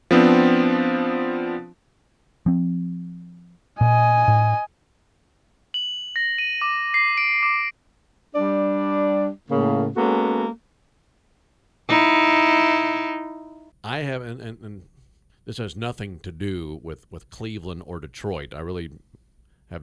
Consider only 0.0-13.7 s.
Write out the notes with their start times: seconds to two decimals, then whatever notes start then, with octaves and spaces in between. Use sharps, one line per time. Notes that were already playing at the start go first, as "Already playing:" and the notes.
0.11 F3 B3 C4 D4
2.46 F3 C4
3.81 A#2 D#5 G#5
4.28 A2
5.74 F#7
6.16 A#6
6.38 D#7
6.62 D6
6.94 C7
7.17 D7
7.43 D6
8.35 G3 D4 D5
9.50 A2 C#3 A#3
9.96 G#3 A#3 B3 C#4 F#4 A4
11.89 D#4 E4